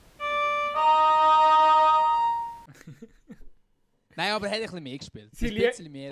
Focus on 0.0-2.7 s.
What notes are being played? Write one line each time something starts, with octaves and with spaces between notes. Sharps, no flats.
D5
D#5 A#5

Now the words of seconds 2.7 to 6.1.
Nein, aber er hat ein bisschen mehr gespielt. Sie ein bisschen mehr.